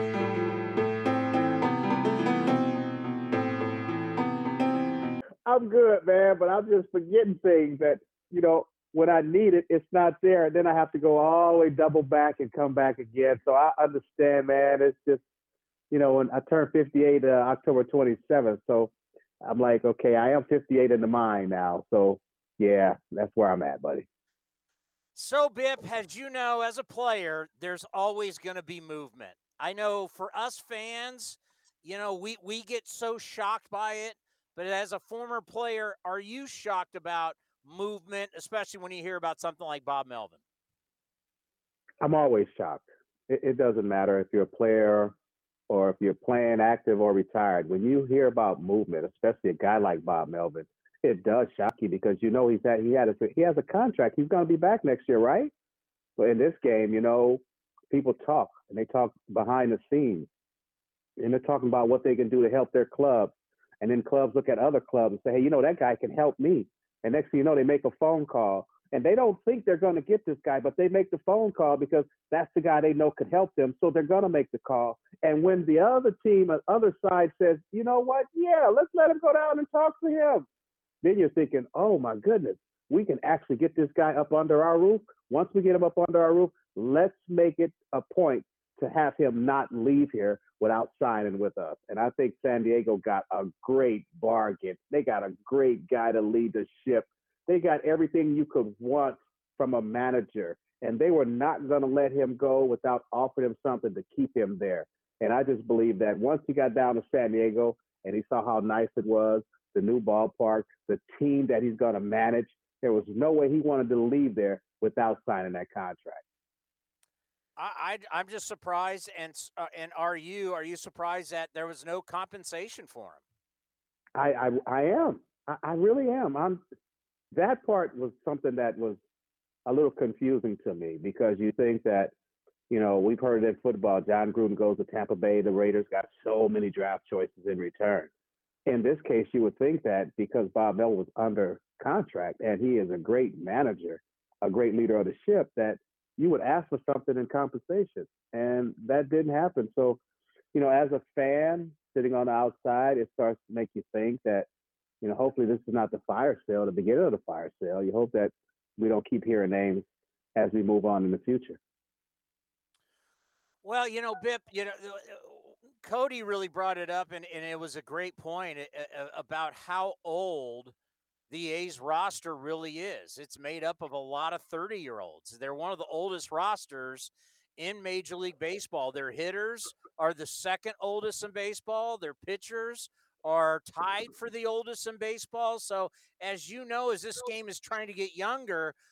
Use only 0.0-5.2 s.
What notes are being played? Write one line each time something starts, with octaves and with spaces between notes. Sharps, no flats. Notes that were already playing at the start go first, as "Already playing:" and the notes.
Already playing: A2 A3
G3
A2
F3
F3
A2 A3
A2 C4
E3 C4
C3 B3
G3
C3
A3
E3
B3
B2 C4
B2
B2
A2 C4
A2
E3
C3 B3
C3
C4
E3
B2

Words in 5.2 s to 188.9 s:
I'm good, man, but I'm just forgetting things that you know when I need it, it's not there. And then I have to go all the way double back and come back again. So I understand, man. It's just, you know, when I turned 58 uh, October 27th. So I'm like, okay, I am 58 in the mind now. So yeah, that's where I'm at, buddy. So, Bip, as you know, as a player, there's always going to be movement. I know for us fans, you know, we, we get so shocked by it. But as a former player, are you shocked about movement, especially when you hear about something like Bob Melvin? I'm always shocked. It, it doesn't matter if you're a player or if you're playing active or retired. When you hear about movement, especially a guy like Bob Melvin, it does shock you because you know he's had he had a, he has a contract. He's going to be back next year, right? But in this game, you know, people talk and they talk behind the scenes, and they're talking about what they can do to help their club. And then clubs look at other clubs and say, hey, you know, that guy can help me. And next thing you know, they make a phone call. And they don't think they're going to get this guy, but they make the phone call because that's the guy they know could help them. So they're going to make the call. And when the other team, the other side says, you know what? Yeah, let's let him go down and talk to him. Then you're thinking, oh my goodness, we can actually get this guy up under our roof. Once we get him up under our roof, let's make it a point to have him not leave here without signing with us. And I think San Diego got a great bargain. They got a great guy to lead the ship. They got everything you could want from a manager. And they were not going to let him go without offering him something to keep him there. And I just believe that once he got down to San Diego and he saw how nice it was, the new ballpark, the team that he's going to manage, there was no way he wanted to leave there without signing that contract. I, I am just surprised, and uh, and are you are you surprised that there was no compensation for him? I I, I am. I, I really am. I'm. That part was something that was a little confusing to me because you think that, you know, we've heard it in football, Jon Gruden goes to Tampa Bay, the Raiders got so many draft choices in return. In this case, you would think that because Bob Bell was under contract and he is a great manager, a great leader of the ship, that you would ask for something in compensation. And that didn't happen. So, you know, as a fan sitting on the outside, it starts to make you think that, you know, hopefully this is not the fire sale, the beginning of the fire sale. You hope that we don't keep hearing names as we move on in the future. Well, you know, Bip, you know, Cody really brought it up, and, and it was a great point uh, uh, about how old the A's roster really is. It's made up of a lot of 30 year olds. They're one of the oldest rosters in Major League Baseball. Their hitters are the second oldest in baseball, their pitchers are tied for the oldest in baseball. So, as you know, as this game is trying to get younger,